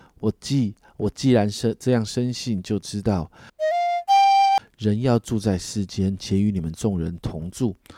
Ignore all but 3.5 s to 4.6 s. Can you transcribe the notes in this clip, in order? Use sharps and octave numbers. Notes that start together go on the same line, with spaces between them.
D#5
F5
G5